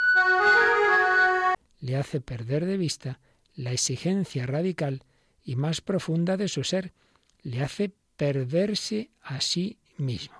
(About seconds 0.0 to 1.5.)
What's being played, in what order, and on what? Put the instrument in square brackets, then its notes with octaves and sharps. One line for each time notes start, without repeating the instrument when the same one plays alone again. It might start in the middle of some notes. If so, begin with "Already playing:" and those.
Already playing: [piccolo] F#6
[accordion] F#4
[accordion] G#4 [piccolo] F#6
[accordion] A#4 [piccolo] G#6
[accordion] G#4
[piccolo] G#6
[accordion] F#4
[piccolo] F#6
C#6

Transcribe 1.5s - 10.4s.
le hace perder de vista la exigencia radical y más profunda de su ser, le hace perderse a sí mismo.